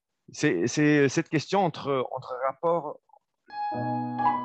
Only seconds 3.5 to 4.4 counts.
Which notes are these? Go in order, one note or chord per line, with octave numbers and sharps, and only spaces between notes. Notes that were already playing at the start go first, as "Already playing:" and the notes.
Already playing: G#5
B2 B3 D#4
G#5
B5